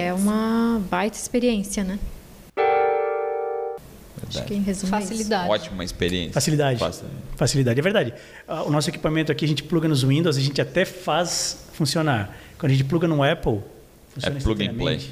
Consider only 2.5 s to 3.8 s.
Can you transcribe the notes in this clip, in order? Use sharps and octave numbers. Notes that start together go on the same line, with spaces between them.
G4 A4 A#4 D5 F#5 G5